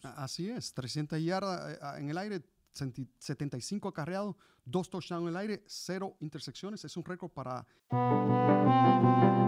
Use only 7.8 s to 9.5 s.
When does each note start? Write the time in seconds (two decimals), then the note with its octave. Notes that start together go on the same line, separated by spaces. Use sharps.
7.92 B2 B3
8.11 G3 D4 A4
8.29 B2 B3
8.47 G3 D4 A4
8.67 B2 C4
8.85 G3 B3 F4
9.03 B2 C4
9.22 G3 B3 F4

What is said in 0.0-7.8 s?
Así es, 300 yardas eh, en el aire, 75 acarreados, dos touchdowns en el aire, cero intersecciones. Es un récord para...